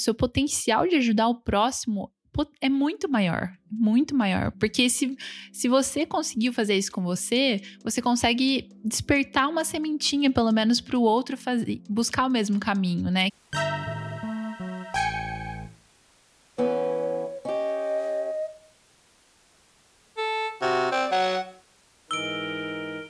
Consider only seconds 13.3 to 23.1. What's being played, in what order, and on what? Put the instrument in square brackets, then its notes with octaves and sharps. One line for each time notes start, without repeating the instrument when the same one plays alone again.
[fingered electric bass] G2 D3 [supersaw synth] E5 A#5 G6
[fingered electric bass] A2 D#3
A3
F#3
[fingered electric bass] A1 [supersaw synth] G5 G#5 C#7
[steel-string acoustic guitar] E3 B3 C#4 [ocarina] C#5
[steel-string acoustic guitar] C#4 G4 [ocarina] D#5
[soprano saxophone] A4
[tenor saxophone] C3 [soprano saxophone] F#4
[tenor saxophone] C4 [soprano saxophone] D5
[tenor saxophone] F#3 [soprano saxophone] F#5
[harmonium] G#2 E3 D#4 [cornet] A#4 [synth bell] E6 [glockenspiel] D7 G7